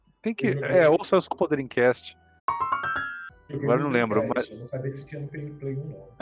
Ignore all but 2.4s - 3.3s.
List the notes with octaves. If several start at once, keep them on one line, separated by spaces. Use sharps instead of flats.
A#5 C#6
C6 E6
C#6 F6
E6 G6
F6 G#6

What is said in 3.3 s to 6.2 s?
Agora não lembro. Mas... Eu não sabia que tinha no Play 1, não.